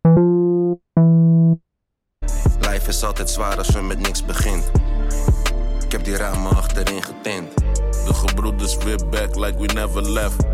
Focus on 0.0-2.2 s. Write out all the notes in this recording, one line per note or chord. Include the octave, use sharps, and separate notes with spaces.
E3
F3
E3